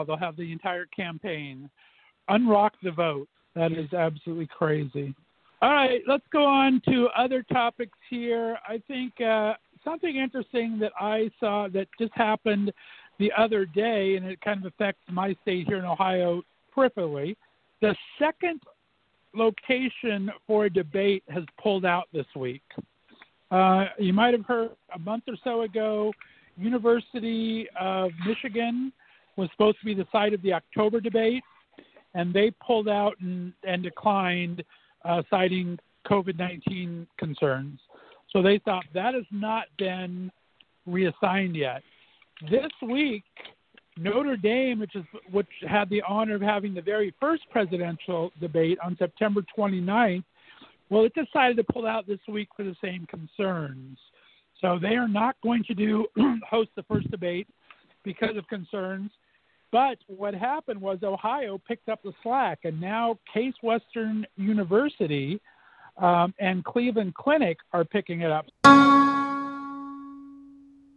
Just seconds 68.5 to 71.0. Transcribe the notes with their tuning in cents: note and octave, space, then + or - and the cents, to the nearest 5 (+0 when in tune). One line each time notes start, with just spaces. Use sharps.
C#4 +10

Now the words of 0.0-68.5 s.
They'll have the entire campaign. Unrock the vote. That is absolutely crazy. All right, let's go on to other topics here. I think uh, something interesting that I saw that just happened the other day, and it kind of affects my state here in Ohio peripherally. The second location for a debate has pulled out this week. Uh, you might have heard a month or so ago, University of Michigan was supposed to be the site of the October debate, and they pulled out and, and declined, uh, citing COVID 19 concerns. So they thought that has not been reassigned yet. This week, Notre Dame, which is which had the honor of having the very first presidential debate on September 29th, well, it decided to pull out this week for the same concerns. So they are not going to do host the first debate because of concerns. But what happened was Ohio picked up the slack, and now Case Western University um, and Cleveland Clinic are picking it up.